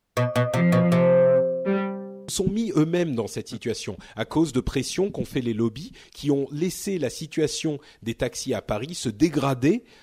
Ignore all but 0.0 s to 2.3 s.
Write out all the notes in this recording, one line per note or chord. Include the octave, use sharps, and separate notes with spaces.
B2
B2
C3 F3
B2
C3
G3